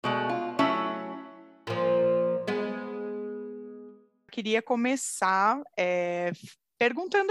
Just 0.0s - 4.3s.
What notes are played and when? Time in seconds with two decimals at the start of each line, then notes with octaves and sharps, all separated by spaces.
0.04 B2 G#3 A3
0.29 F4
0.59 F#3 A3 C#4 E4 E5
1.67 A#2 F3
2.48 G#3 B3